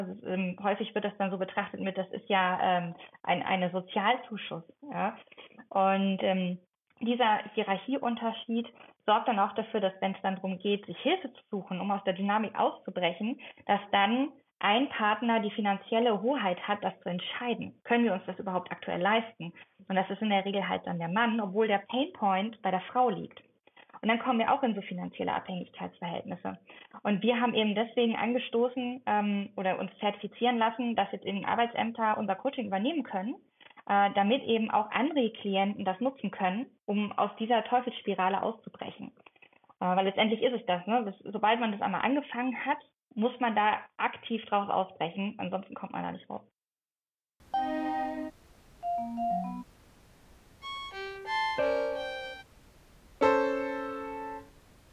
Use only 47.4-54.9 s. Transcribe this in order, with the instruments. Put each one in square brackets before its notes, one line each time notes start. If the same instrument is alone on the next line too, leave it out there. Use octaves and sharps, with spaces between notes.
[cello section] C4 D#4 [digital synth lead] G5
[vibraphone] F5
A#3
F5
F#3
B3
[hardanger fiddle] C#6
G4
A5 C6
[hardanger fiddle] C#4 A#4 [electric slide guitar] C5 D5
[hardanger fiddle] G5
[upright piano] C#4 A4 C5